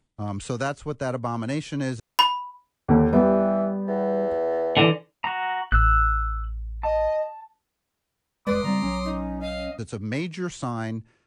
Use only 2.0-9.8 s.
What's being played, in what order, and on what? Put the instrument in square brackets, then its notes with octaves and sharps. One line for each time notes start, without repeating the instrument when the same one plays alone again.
[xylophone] B5
[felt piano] D#2 D3
[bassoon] E3 [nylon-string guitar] G3 [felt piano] B3 G4
[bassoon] E2
[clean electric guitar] D3 E3
[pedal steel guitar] F#4 A#5
[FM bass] A1 [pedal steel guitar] E6 F#6
[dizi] D#5 [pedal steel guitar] A5
[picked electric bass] F1 G#3 [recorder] B4 [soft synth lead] D5 [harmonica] C6 D6 D#6
[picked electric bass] C#3 G3 C4 [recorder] A#5
[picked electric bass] B1 F#3 [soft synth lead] C#4
[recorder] D#4
[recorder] D#5 [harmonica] F5